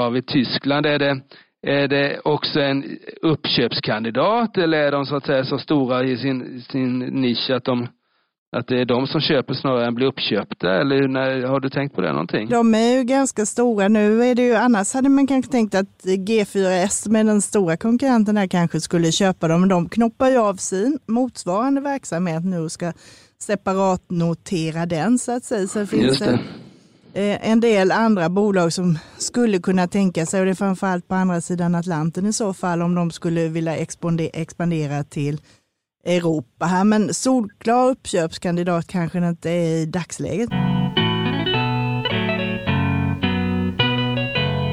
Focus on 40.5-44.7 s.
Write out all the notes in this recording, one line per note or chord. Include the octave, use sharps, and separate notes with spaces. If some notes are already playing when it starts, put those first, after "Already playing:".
Already playing: E2 C#3 F#3 B3 A4
A2 E3 A3 F#4
B3
C#4
E4
F#4
B2 B3 A4
B4
A2 F#3 A3 C#5
E5
C#5
F#2 C#3 A3
F#2 F#3 B3
B2 B3 B4
B4
C#5
F#2 C#3 A3 B4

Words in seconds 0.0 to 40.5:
av i Tyskland. Är det, är det också en uppköpskandidat eller är de så att säga så stora i sin, sin nisch att de att det är de som köper snarare än blir uppköpta eller när, har du tänkt på det någonting? De är ju ganska stora nu. Är det ju, annars hade man kanske tänkt att G4S med den stora konkurrenten där kanske skulle köpa dem. De knoppar ju av sin motsvarande verksamhet nu och ska separatnotera den så att säga. Så finns det. det eh, en del andra bolag som skulle kunna tänka sig, och det är framförallt på andra sidan Atlanten i så fall, om de skulle vilja expandera till Europa här. Men solklar uppköpskandidat kanske det inte är i dagsläget.